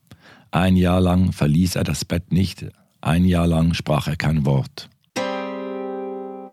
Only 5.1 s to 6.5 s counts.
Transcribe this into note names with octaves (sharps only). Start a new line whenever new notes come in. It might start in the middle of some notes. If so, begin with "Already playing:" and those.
G3 C4 G4 G#4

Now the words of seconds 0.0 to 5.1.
Ein Jahr lang verließ er das Bett nicht, ein Jahr lang sprach er kein Wort.